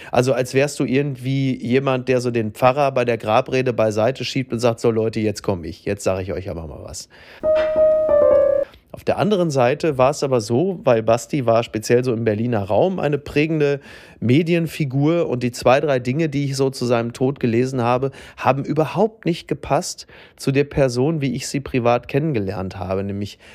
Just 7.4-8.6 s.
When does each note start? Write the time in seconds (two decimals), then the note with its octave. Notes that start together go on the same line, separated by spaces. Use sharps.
7.43 D#5
7.76 D#5
8.09 D5
8.22 C5
8.31 C#5